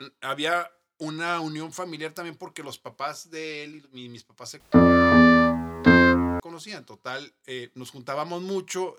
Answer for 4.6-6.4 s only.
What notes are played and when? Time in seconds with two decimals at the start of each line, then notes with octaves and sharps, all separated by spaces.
4.74 F2 D5
5.11 E2
5.86 F2 C5